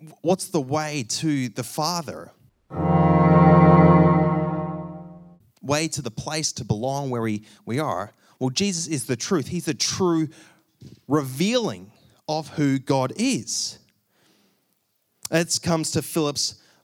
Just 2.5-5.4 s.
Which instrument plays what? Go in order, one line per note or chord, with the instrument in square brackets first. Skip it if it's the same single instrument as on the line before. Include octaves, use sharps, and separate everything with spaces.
[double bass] F2 D#3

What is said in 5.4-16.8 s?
way to the place to belong where we, we are? Well, Jesus is the truth. He's the true revealing of who God is. It comes to Philip's